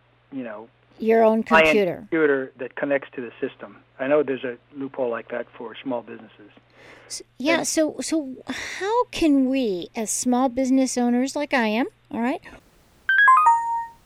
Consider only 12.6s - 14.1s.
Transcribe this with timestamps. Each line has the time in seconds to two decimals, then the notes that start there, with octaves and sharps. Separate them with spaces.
13.09 G6
13.18 G#6
13.28 C6
13.37 D#6
13.46 A#5